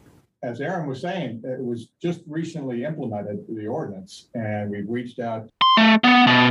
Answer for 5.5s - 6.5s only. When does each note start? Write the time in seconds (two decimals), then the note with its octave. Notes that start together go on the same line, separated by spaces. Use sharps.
5.62 C6
5.77 A3
6.04 B3
6.27 B2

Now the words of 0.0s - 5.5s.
as Aaron was saying, it was just recently implemented the ordinance, and we've reached out